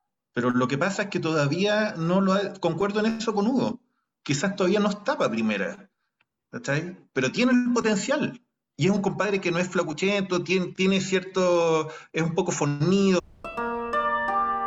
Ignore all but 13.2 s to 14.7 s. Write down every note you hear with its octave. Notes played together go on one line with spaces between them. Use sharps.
E5
A#3
D5
G4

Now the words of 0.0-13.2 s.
Pero lo que pasa es que todavía no lo ha, concuerdo en eso con Hugo. Quizás todavía no está para primera. ¿cachai? Pero tiene el potencial. Y es un compadre que no es flacuchento, tiene, tiene cierto, es un poco fornido,